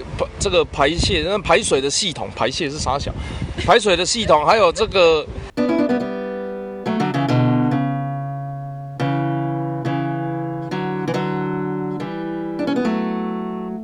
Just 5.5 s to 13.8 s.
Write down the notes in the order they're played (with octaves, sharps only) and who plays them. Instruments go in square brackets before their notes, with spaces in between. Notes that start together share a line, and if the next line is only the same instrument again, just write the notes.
[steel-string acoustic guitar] B3 D4
C#4 E4
B3 D4
G3 B3
G3 B3
F#3 A3
D3 F#3
C#3 E3
B2 D3
C#3
C#3 E3
C#3 E3
D3 F#3
E3
D3 F#3
E3 G3
D4
C#4
B3
F#3 A3